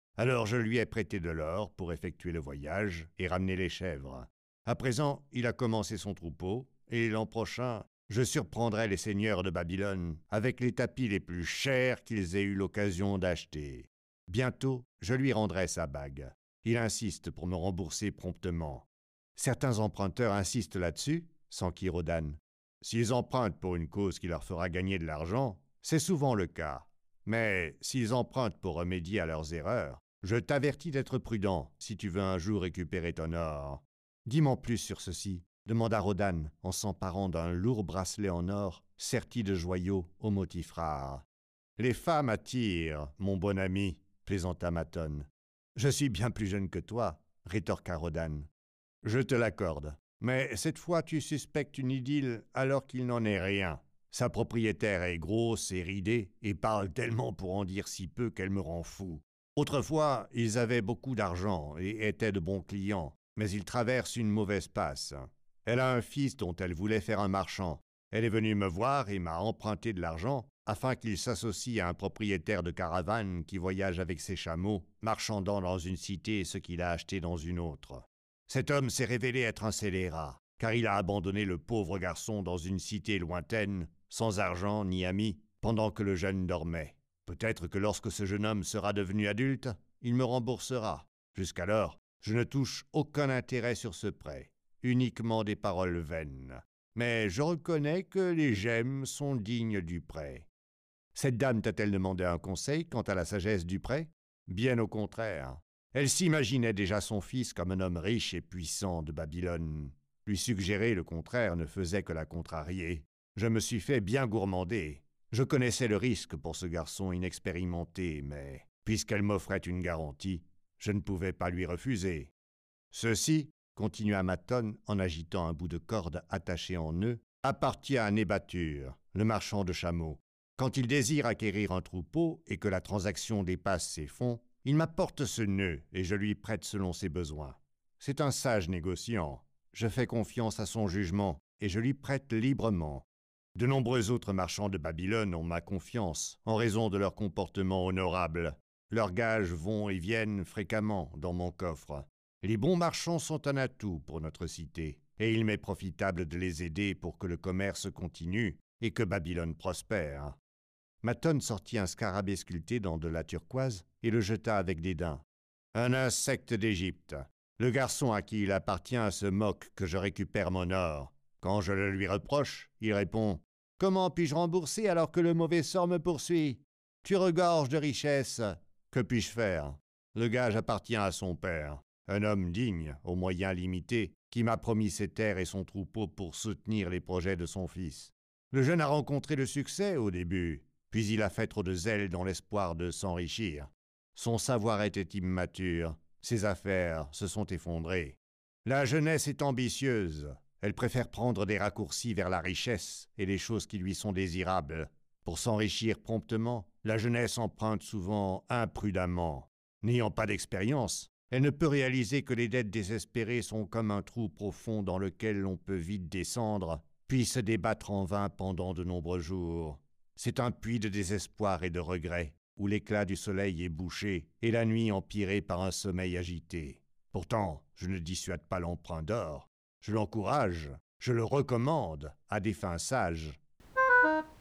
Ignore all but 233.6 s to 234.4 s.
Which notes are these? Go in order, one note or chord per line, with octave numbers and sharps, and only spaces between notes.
C5
B4
D#4